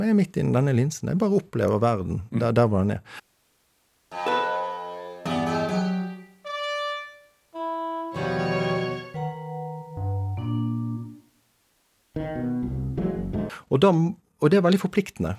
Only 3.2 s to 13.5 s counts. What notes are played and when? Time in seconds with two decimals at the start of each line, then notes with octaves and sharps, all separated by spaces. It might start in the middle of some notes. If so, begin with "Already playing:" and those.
4.11 F2
4.26 A4 B4
5.25 E2 G2 B3 D5
5.46 G#3 G4
5.69 F#3 G4
6.45 D5
7.55 E4
8.14 E2 B2 D#3 F3 G3 C#5
9.14 D#3 B4 F#5 A#5
9.97 G2
10.37 A#2 A#3 D4
12.16 D#3
12.35 B2
12.63 C2
12.97 E3 F#3 G#3 A#3
13.14 F#1
13.33 D2 G#2 G#3 A3